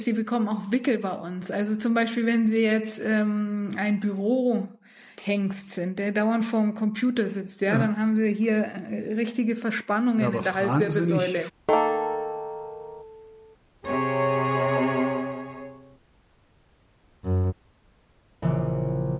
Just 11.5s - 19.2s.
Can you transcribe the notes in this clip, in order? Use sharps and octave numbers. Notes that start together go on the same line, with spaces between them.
D#3 A#3 A4
C3 G#4 C#5
F#2
A#1 C#3 E3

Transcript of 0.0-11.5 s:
Sie bekommen auch Wickel bei uns. Also zum Beispiel, wenn Sie jetzt ähm, ein Büro Hengst sind, der dauernd vorm Computer sitzt, ja, ja. dann haben sie hier äh, richtige Verspannungen ja, in der Halswirbelsäule.